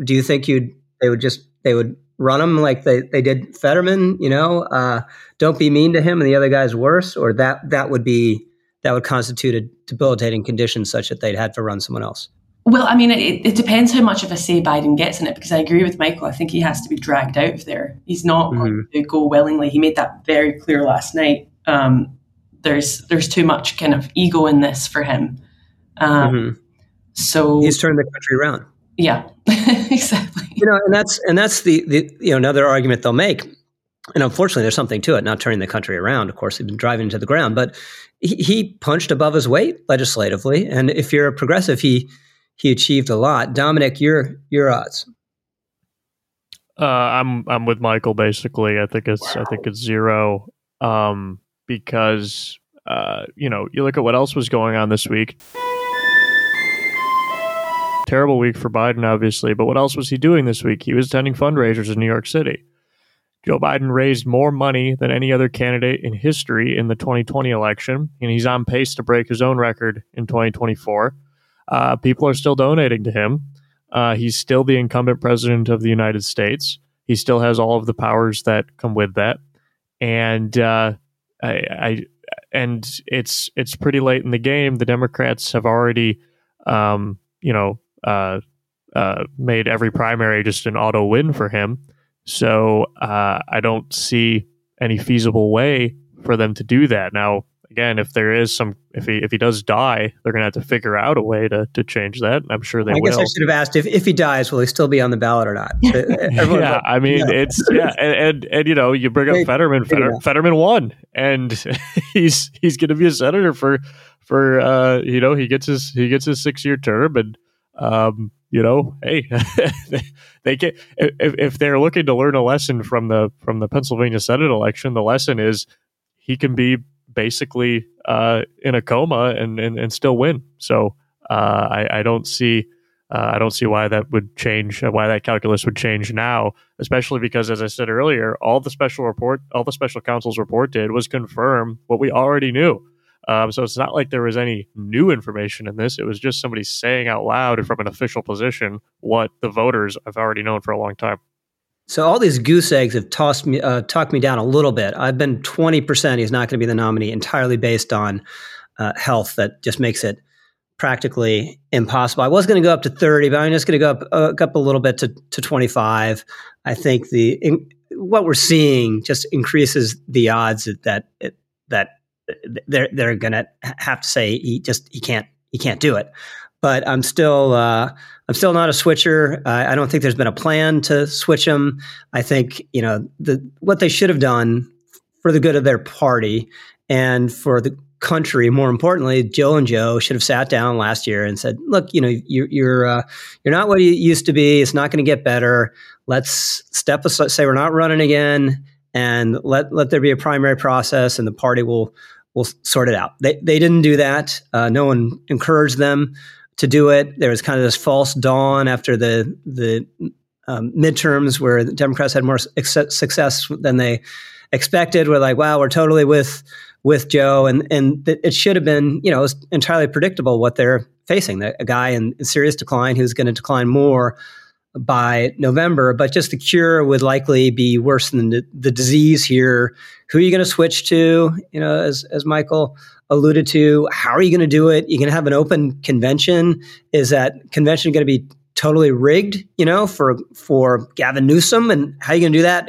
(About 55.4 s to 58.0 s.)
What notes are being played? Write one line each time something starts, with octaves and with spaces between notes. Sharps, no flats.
B4
A6
C7
C6
E5
B5